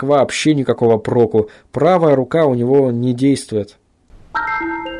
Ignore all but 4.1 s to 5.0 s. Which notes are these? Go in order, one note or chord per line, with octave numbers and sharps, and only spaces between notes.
A5 A#5 E6 F6 G6 A#6
C7
E4 A5
C5 F7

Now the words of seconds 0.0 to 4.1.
вообще никакого проку. Правая рука у него не действует.